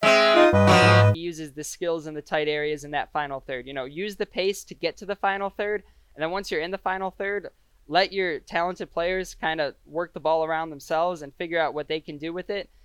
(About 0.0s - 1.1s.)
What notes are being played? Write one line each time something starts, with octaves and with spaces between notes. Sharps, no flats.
G#3 C4 E5
D#4 F4 D#6
G2 B4 D#5
F3 F#3 F#4
G#2